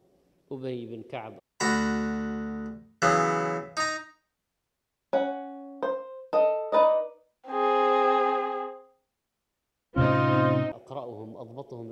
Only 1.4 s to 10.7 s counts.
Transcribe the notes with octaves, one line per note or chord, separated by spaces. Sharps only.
D2 F#4 A#5 B5
C#3 E3 F#3 B3
D#4 A#5
C#4 F#5
C5
A4 D#5
D#4 B4 D5 D#5
C4 G#4
A2 C3 C4 C#4 D#4 F4